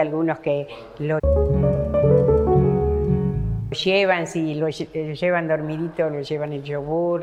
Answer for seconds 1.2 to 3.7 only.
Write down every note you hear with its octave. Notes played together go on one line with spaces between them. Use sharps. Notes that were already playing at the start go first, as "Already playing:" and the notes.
D2 C#5
G#4
C#3 F#3
D5
D2 D5
D5
C#3 F#3 A4
B4
D2 A4
F#4
C#3 F#3
G#4
D2
C#3 F#3
A1